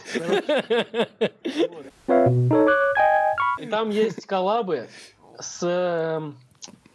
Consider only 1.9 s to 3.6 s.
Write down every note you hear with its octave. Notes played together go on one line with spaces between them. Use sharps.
C4 F4 B4 C#5 E5 F5
B2
D#4 A4 C#5
C#5 D6 F#6
D#5 G5 G#5 G#6
B5 C#6 F6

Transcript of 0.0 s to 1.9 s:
Короче, вот.